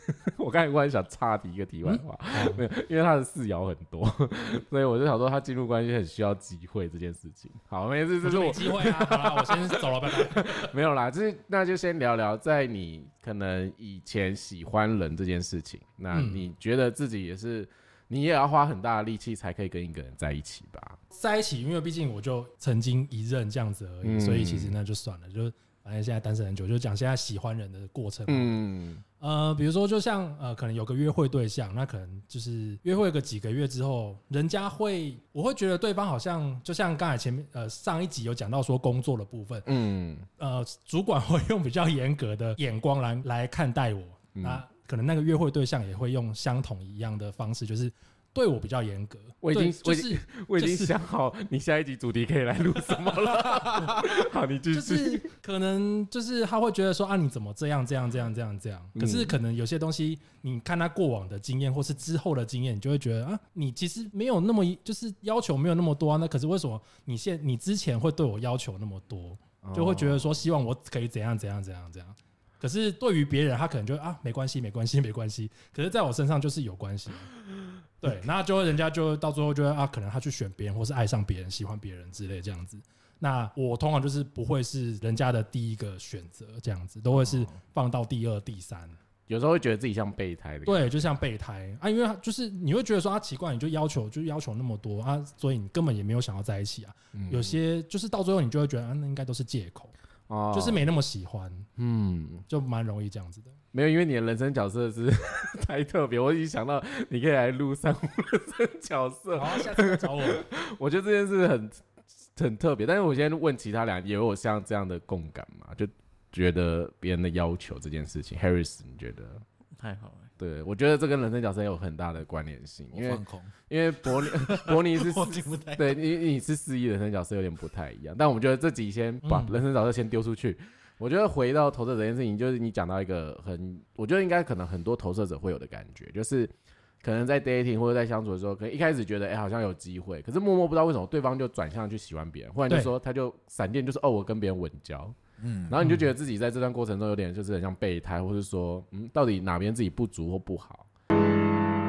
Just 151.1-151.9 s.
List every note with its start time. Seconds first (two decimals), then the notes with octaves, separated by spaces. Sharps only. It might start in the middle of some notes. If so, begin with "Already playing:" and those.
Already playing: G2 E3 G#3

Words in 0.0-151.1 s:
我刚才忽然想插题一个题外话，没有，因为他的四爻很多，所以我就想说他进入关系很需要机会这件事情。好，没事，这就是我机会啊！好了，我先走了，拜拜。没有啦，就是那就先聊聊在你可能以前喜欢人这件事情，那嗯你觉得自己也是，你也要花很大的力气才可以跟一个人在一起吧？在一起，因为毕竟我就曾经一任这样子而已，嗯所以其实那就算了，就反正现在单身很久，就讲现在喜欢人的过程。嗯，呃，比如说，就像呃，可能有个约会对象，那可能就是约会个几个月之后，人家会，我会觉得对方好像就像刚才前面呃上一集有讲到说工作的部分，嗯，呃，主管会用比较严格的眼光来来看待我，嗯那可能那个约会对象也会用相同一样的方式，就是对我比较严格。我已经对就是我已经 想好你下一集主题可以来录什么了。好，你继就续。是可能就是他会觉得说啊，你怎么这样这样这样这样这样？嗯可是可能有些东西，你看他过往的经验或是之后的经验，你就会觉得啊，你其实没有那么就是要求没有那么多啊。那可是为什么你现你之前会对我要求那么多？就会觉得说希望我可以怎样怎样怎样怎样。可是对于别人，他可能就啊没关系没关系没关系。可是在我身上就是有关系。对，那就会人家就到最后就会啊，可能他去选别人，或是爱上别人、喜欢别人之类这样子。那我通常就是不会是人家的第一个选择，这样子都会是放到第二、第三。有时候会觉得自己像备胎的。，对，就像备胎啊，因为就是你会觉得说啊，奇怪，你就要求就要求那么多啊，所以你根本也没有想要在一起啊。有些就是到最后你就会觉得啊，那应该都是借口，哦就是没那么喜欢，嗯，就蛮容易这样子的。没有，因为你的人生角色是太特别，我已经想到你可以来录三五人生角色。好，下次再找我。我觉得这件事很很特别，但是我现在问其他俩，也有像这样的共感嘛？就 觉得别人的要求这件事情，Harris，你觉得？太好了，对，我觉得这跟人生角色有很大的关联性，因为因为伯尼伯尼是。对你你是四亿人生角色有点不太一样，但我们觉得这集先把嗯人生角色先丢出去。我觉得回到投射者这件事情，就是你讲到一个很，我觉得应该可能很多投射者会有的感觉，就是 可能在 dating 或者在相处的时候，可能一开始觉得哎、好像有机会，可是默默不知道为什么对方就转向去喜欢别人，忽然就对说他就闪电就是哦我跟别人稳交，嗯，然后你就觉得自己在这段过程中有点就是很像备胎，或是说嗯到底哪边自己不足或不好。